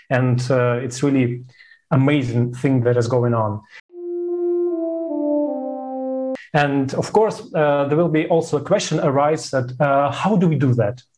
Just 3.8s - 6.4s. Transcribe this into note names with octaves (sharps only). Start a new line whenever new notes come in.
F4
F4
E4
D4
C4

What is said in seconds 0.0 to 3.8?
and uh, it's really amazing thing that is going on